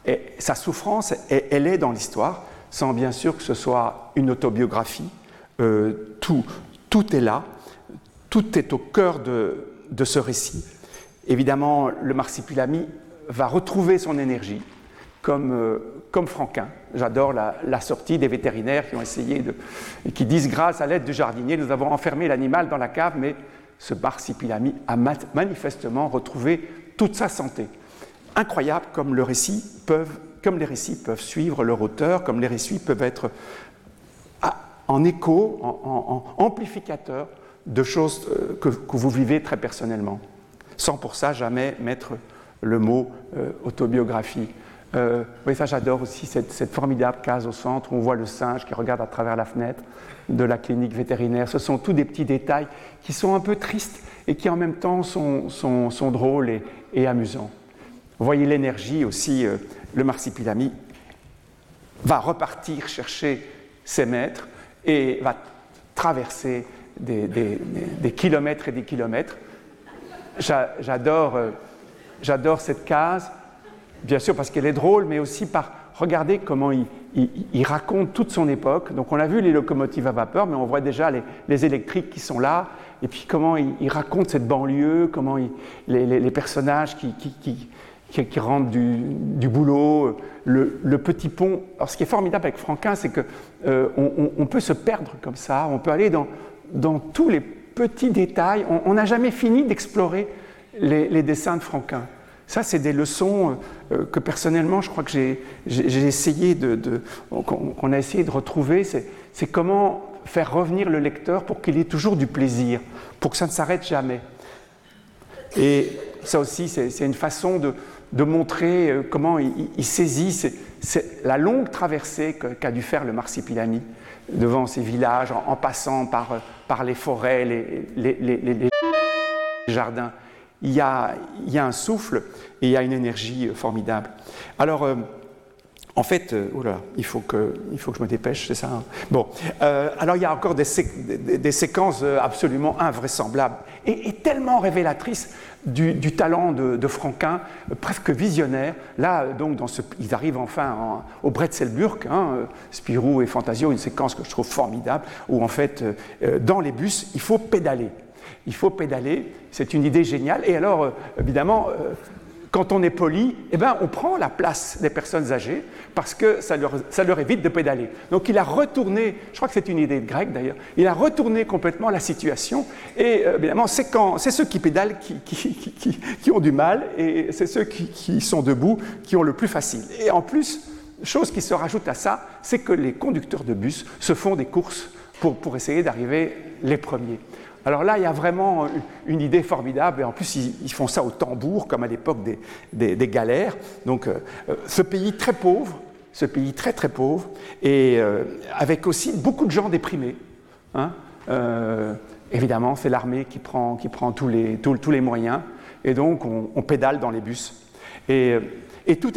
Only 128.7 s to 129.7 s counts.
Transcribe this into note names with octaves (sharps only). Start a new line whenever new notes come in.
D5
E4
D#5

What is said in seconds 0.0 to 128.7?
Sa souffrance, elle est dans l'histoire, sans bien sûr que ce soit une autobiographie. Euh, tout, tout est là, tout est au cœur de, de ce récit. Évidemment, le marsipulami va retrouver son énergie, comme, euh, comme Franquin. J'adore la, sortie des vétérinaires qui ont essayé de. qui disent grâce à l'aide du jardinier, nous avons enfermé l'animal dans la cave, mais ce marsipilami a manifestement retrouvé toute sa santé. Incroyable comme, peuvent, comme les récits peuvent suivre leur auteur, comme les récits peuvent être en écho, en, amplificateur de choses euh, que, vous vivez très personnellement, sans pour ça jamais mettre le mot euh, autobiographie. Euh, oui, ça j'adore aussi cette, formidable case au centre où on voit le singe qui regarde à travers la fenêtre de la clinique vétérinaire. Ce sont tous des petits détails qui sont un peu tristes et qui en même temps sont, drôles et, amusants. Vous voyez l'énergie aussi, euh, le marsipilami va repartir chercher ses maîtres et va traverser des, kilomètres et des kilomètres. Euh, j'adore cette case bien sûr parce qu'elle est drôle, mais aussi par regarder comment il, raconte toute son époque. Donc on a vu les locomotives à vapeur, mais on voit déjà les, électriques qui sont là, et puis comment il, raconte cette banlieue, comment les, personnages qui, qui, rentrent du, boulot, le, petit pont. Alors ce qui est formidable avec Franquin, c'est qu'on euh, on, peut se perdre comme ça, on peut aller dans tous les petits détails. On n'a jamais fini d'explorer les dessins de Franquin. Ça, c'est des leçons euh, que personnellement, je crois que j'ai essayé de, qu'on a essayé de retrouver. C'est comment faire revenir le lecteur pour qu'il ait toujours du plaisir, pour que ça ne s'arrête jamais. Et ça aussi, c'est une façon de, montrer euh, comment il, saisit la longue traversée qu'a dû faire le Marsipilami devant ces villages, en, passant par, par, les forêts, les